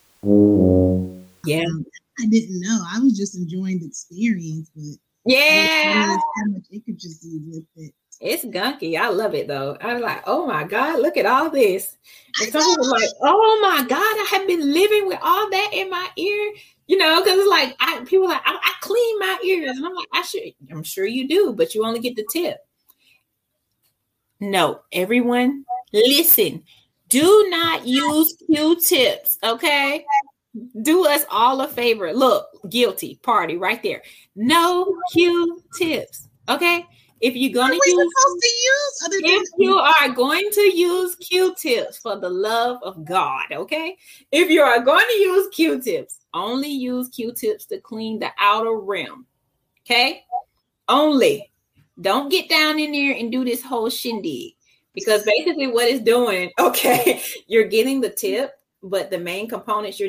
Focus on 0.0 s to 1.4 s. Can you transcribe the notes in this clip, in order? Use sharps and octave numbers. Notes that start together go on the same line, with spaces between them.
G#2
F#2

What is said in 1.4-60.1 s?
yeah. I didn't know. I was just enjoying the experience but yeah. how much intricacy with it it's gunky. I love it though. I was like, oh my God, look at all this. And some people like, oh my God, I have been living with all that in my ear. You know, because it's like I people like I, I clean my ears. And I'm like, I should I'm sure you do, but you only get the tip. No, everyone, listen. Do not use Q-tips, okay? Do us all a favor. Look, guilty party right there. No Q-tips, okay? If you're going to use, supposed to use if you are going to use Q-tips for the love of God, okay? If you are going to use Q-tips, only use Q-tips to clean the outer rim, okay? Only. Don't get down in there and do this whole shindig because basically what it's doing, okay, you're getting the tip, but the main components you're